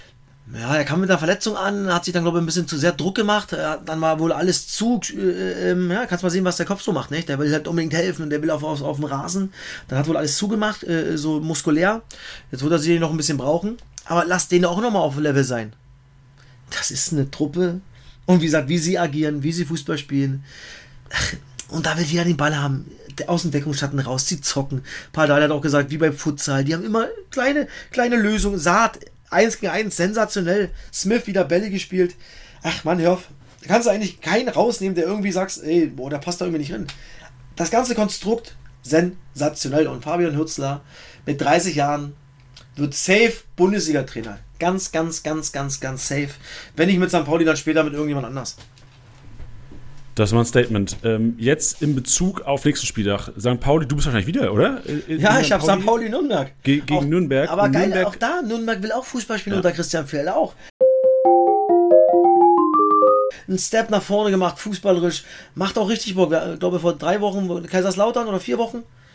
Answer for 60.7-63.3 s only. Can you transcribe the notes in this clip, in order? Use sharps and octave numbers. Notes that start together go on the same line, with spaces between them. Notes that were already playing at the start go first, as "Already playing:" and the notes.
C5
C5
F4 G5
G#4 G5
F4 F5
C5 D#5
F4 F5
G5
F4
G#5
D#4 C6
D6
G#4
D6
C5
D#6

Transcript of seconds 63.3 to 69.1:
einen Step nach vorne gemacht, fußballerisch. Macht auch richtig Bock. Ich glaube, vor drei Wochen, Kaiserslautern oder vier Wochen,